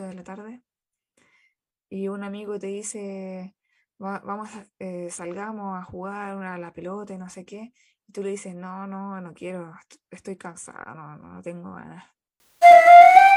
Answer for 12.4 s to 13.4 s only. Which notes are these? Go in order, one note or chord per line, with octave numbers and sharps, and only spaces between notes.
F5
E5
F5
F#5
G5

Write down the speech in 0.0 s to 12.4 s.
de la tarde, y un amigo te dice, vamos, eh, salgamos a jugar a la pelota y no sé qué, y tú le dices, no, no, no quiero, estoy cansada, no, no, tengo ganas,